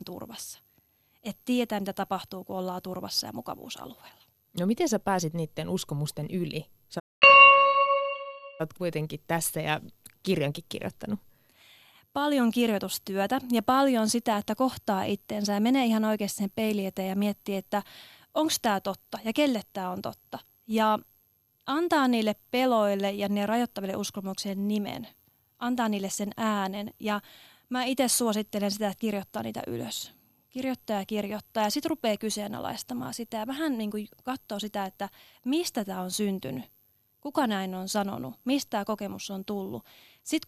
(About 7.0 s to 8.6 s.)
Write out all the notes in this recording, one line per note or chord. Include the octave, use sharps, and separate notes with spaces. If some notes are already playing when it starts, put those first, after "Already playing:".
C#5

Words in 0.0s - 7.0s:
turvassa. Että tietää, mitä tapahtuu, kun ollaan turvassa ja mukavuusalueella. No miten sä pääsit niiden uskomusten yli? Sä